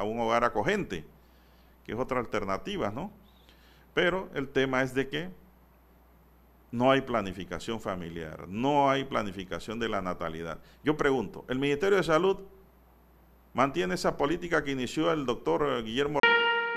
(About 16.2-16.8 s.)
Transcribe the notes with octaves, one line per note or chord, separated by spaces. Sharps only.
A#4